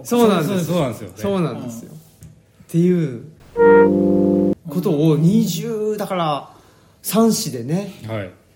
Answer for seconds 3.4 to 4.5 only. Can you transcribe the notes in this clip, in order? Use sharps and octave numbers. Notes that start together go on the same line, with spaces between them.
G2 F3 A#4